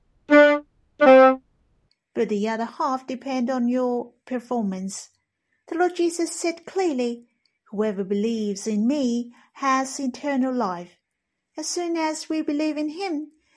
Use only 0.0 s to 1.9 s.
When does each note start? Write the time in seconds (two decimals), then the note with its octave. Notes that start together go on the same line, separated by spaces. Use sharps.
0.30 D4
1.00 D4
1.05 C4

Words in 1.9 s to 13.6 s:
but the other half depend on your performance. The Lord Jesus said clearly, Whoever believes in me has eternal life. As soon as we believe in him,